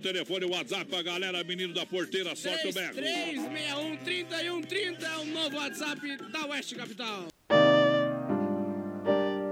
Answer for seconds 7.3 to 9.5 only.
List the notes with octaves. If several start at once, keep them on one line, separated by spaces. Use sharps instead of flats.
C3 D#3 A#3 D#4 D5
G#2 G3 D4 F4
G3 D4 G4 A#4 D5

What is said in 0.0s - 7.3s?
telefone, o WhatsApp pra galera, menino da porteira, sorte o beco. 3361 3130 é o novo WhatsApp da Oeste Capital.